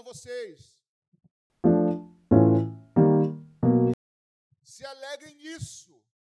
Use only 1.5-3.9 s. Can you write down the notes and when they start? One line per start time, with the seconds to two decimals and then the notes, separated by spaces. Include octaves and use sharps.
1.64 F3 A3 D4
2.31 A2 E3 A3 C#4 F4
2.96 D#3 G3 A#3
3.63 B2 F#3 A#3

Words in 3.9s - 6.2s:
Se alegrem nisso,